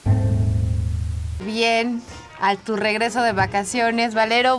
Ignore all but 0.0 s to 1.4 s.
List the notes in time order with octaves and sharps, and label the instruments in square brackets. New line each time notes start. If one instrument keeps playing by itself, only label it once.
[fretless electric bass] D#1 G#2 A3 C4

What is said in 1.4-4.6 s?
bien a tu regreso de vacaciones. Valero,